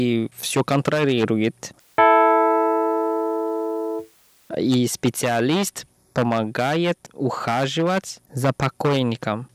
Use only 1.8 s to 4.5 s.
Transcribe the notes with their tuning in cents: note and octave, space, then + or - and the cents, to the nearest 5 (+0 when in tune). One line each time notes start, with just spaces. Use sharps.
E4 +0 A4 +0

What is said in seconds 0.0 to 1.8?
все контролирует.